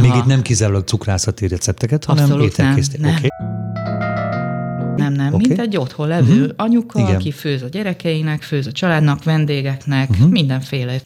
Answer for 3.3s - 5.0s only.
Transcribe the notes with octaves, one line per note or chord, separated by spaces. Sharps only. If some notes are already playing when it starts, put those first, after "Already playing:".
Already playing: E5 F#5
A2 F3 G#3
E5
A2 F3 G#3 D#5 F5
D#5 F5
D5 E5
C3 F3 A#3 D#5 F5
C3 F3 A#3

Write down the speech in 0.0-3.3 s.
Még itt nem kizárólag cukrászati recepteket, hanem Abszolút Nem, nem, okay.